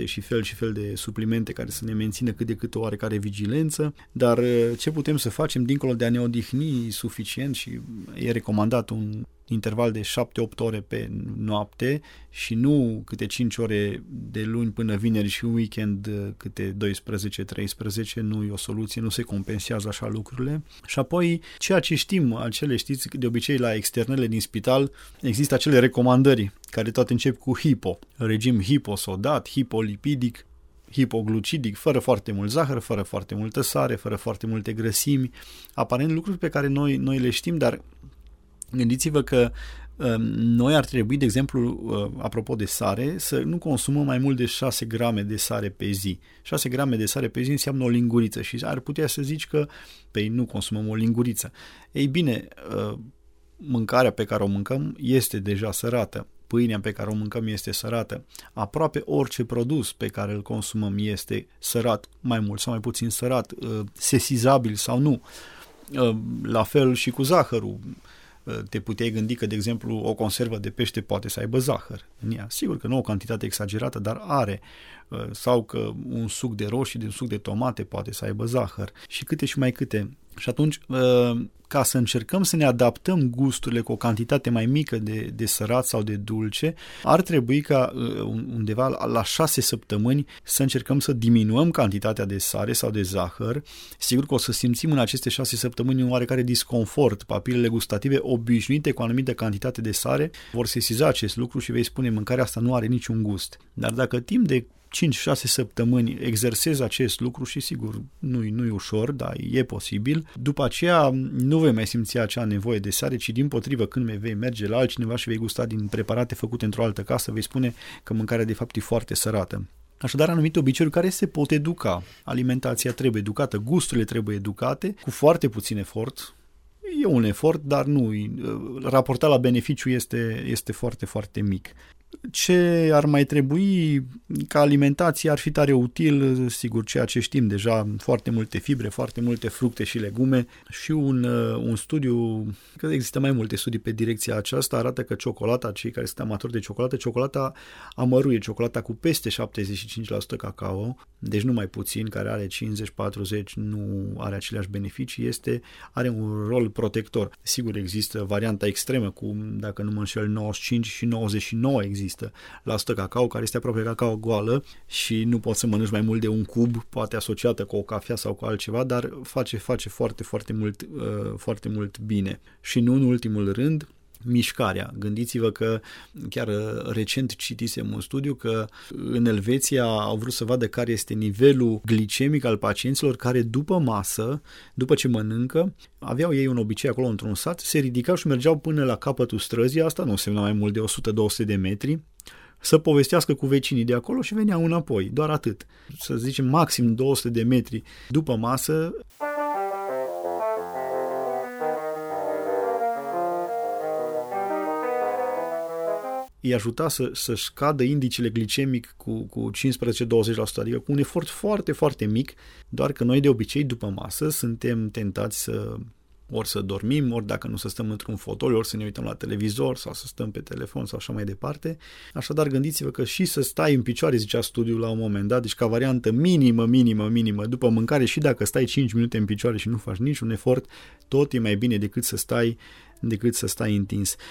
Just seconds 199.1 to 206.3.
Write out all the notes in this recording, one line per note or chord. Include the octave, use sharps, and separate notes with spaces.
D4
D4
G3
G3
C3
F2
F2
A3
F2
C3
F2
C3
B3
B3
D#3
D#3
D#3
G2
D#3
G2
A#3
A#3
C#3
F3
D#3
A#3
G#2
D#3
B2
B2
G3
D#4
D#3
B3
G#2
B3
E3
E3
E3
G#3
C4